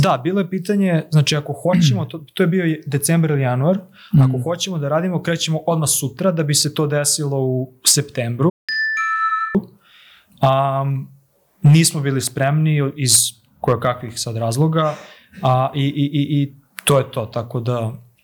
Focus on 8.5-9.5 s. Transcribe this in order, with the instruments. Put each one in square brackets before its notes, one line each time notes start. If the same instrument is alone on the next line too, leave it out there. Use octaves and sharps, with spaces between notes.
[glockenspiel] A6
[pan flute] E6 [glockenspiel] D7